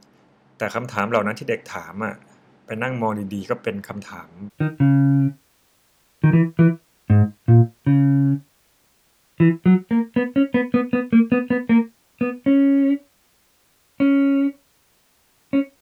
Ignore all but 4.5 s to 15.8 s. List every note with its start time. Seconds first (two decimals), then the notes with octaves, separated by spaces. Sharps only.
4.60 D#3
4.80 C#3
6.24 D#3
6.33 E3
6.59 E3
7.10 G#2
7.48 A#2
7.86 C#3
9.40 E3
9.66 F#3
9.91 A#3
10.16 B3
10.36 C#4
10.54 B3
10.74 B3
10.93 B3
11.13 A#3
11.32 B3
11.50 B3
11.69 A#3
12.21 B3
12.46 C#4
14.00 C#4
15.53 C#4